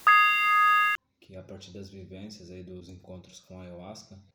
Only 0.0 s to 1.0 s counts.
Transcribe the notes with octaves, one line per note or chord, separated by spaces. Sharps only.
D#6 G#6 C7